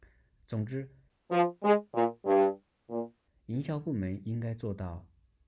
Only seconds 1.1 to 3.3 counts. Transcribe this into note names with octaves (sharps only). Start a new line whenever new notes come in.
F3
G#3
A#2
G2
A#2